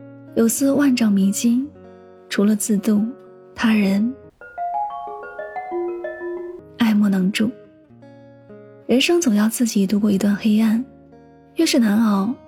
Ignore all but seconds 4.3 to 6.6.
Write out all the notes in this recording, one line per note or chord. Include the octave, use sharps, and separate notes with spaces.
B4
F5
G#5
C#6
G#4
B4
D#5
F#5
F4
A#4
D#5
F4
F#4